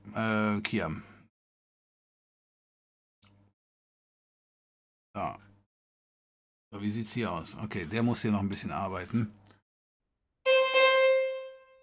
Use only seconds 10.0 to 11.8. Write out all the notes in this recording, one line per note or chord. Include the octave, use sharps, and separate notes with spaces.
C5
C5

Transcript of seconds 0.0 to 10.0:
Äh, Kiam. Ja. So, wie sieht's hier aus? Okay, der muss hier noch ein bisschen arbeiten.